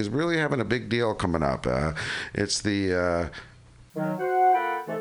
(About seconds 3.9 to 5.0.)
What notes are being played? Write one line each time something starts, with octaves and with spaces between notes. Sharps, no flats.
D#3 F#3
F#4 C5 F#5
A#3 F4 A4 F#5 G5 B5
C3 D#3 E3 A3 A4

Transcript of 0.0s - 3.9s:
is really having a big deal coming up. Uh, it's the